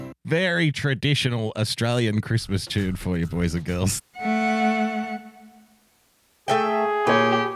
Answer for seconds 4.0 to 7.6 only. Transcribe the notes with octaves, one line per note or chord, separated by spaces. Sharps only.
A3 F#5
A3 G#4 E5 G5
A#2 G4 B4 C#5